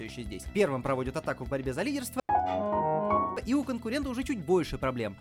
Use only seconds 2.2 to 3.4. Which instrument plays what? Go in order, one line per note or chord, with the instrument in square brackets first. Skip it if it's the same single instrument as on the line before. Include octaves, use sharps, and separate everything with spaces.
[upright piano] G#5
[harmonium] F#2 [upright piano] F#5
[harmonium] G#3
[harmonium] D#3 [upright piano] A#5
[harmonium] G#3
[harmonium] F#2 [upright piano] C#6